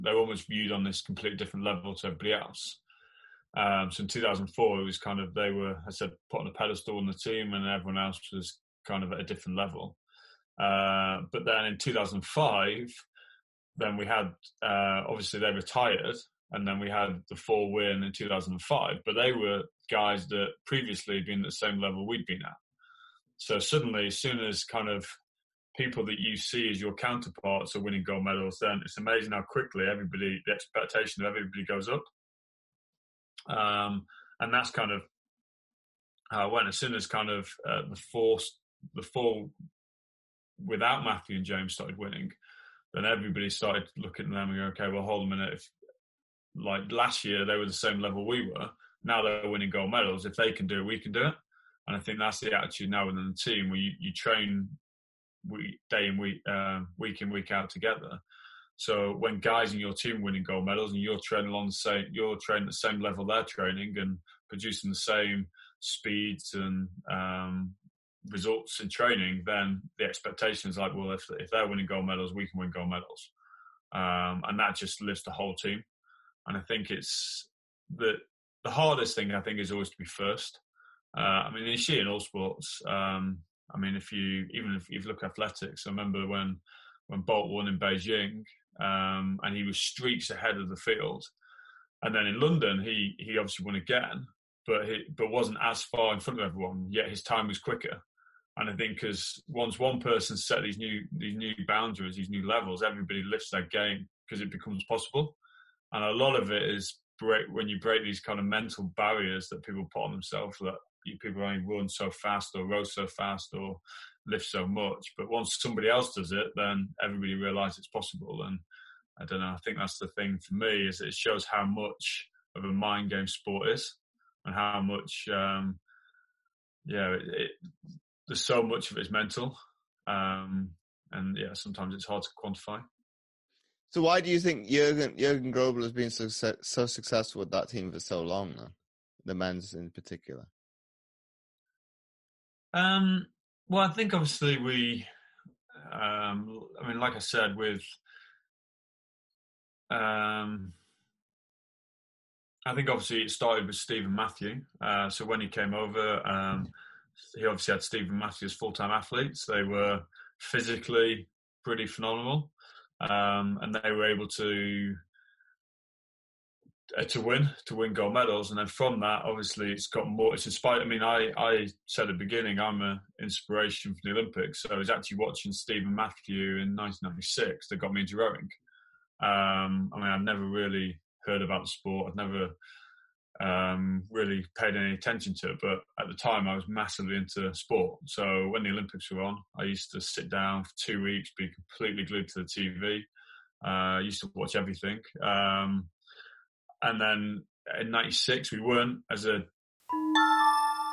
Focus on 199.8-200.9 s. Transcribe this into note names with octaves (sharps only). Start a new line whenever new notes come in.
D#4 B5
A5 C#6 E6 F6
D6